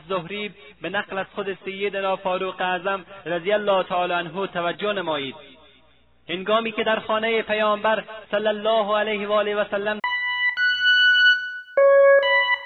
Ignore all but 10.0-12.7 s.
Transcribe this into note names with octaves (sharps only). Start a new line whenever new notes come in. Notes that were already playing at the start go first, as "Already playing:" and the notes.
B5
F#6
C#5
B5